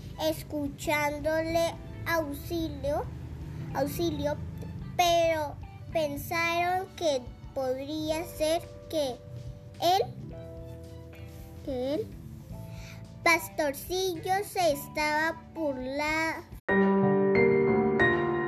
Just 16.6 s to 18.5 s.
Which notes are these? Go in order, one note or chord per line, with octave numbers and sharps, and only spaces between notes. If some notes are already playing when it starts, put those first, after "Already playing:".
G3 A#6
D3
A#3 C7
D2
F4 A#6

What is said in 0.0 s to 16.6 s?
escuchándole auxilio, auxilio, pero pensaron que podría ser que él, que él, pastorcillo se estaba burlada,